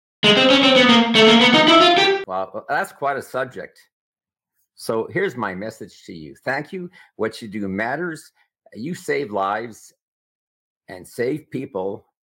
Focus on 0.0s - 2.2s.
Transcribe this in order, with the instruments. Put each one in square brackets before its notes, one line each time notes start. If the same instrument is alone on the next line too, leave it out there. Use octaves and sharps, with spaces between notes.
[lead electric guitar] G#3
C4
C#4
C4
B3
A#3
A3
A#3
B3
D#4
E4
F4
G4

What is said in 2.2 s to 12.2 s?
Well, that's quite a subject. So here's my message to you. Thank you. What you do matters. You save lives and save people